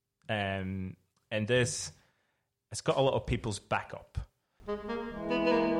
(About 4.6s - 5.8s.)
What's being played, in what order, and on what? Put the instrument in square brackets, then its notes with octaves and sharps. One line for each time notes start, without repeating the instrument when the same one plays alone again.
[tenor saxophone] G#3
A#3
[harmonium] E3 G#3
[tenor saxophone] B3
B3
A#3